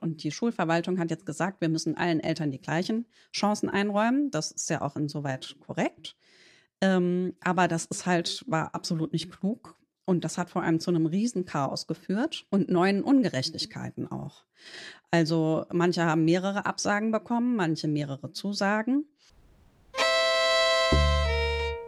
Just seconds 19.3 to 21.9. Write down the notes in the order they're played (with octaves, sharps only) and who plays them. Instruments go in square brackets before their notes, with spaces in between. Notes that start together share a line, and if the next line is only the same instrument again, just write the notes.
[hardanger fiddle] C5 E5
[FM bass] D2
[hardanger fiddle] A#4